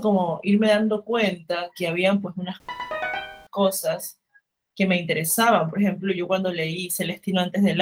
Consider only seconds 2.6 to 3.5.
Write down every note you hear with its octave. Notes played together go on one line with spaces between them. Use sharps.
B5
B5
D#5
F#5
G5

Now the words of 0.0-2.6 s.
como irme dando cuenta que habían pues unas